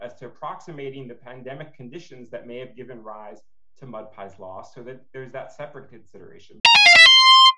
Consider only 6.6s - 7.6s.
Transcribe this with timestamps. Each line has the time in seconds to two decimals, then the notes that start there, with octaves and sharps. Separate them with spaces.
6.66 A#5
6.76 G#5
6.86 F5
6.96 E5
7.06 C6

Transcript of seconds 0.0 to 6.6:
as to approximating the pandemic conditions that may have given rise to MudPie's loss, so that there's that separate consideration.